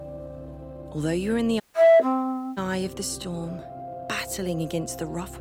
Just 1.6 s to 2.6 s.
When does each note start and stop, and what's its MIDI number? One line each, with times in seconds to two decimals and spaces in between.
1.76 1.98 76
2.02 2.51 60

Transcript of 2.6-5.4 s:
eye of the storm, battling against the rough